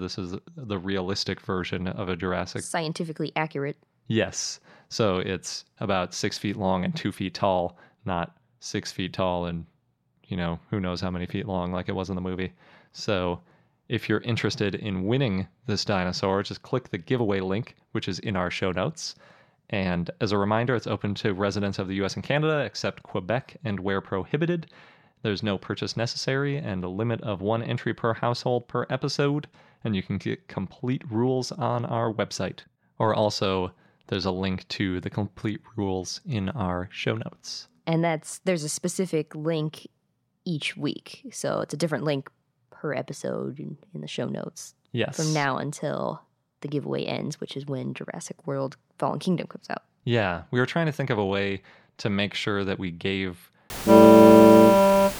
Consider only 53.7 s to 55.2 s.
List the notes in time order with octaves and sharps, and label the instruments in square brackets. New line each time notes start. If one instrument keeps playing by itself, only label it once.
[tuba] A2 [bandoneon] G3